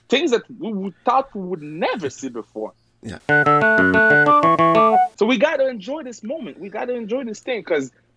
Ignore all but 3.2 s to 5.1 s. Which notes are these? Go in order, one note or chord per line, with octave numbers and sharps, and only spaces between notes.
D3 F#6
D3 E6
A3 F#6
F#2
A3 F#6
D3
D4 D6
E3 C#6
E3 C#6
A3 D6
F#5